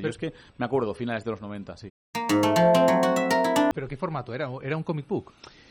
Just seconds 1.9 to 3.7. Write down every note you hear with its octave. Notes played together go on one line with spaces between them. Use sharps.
A#3
G#2
A3
F3
C4
F#3
F#4
E5
A#4
E4
D4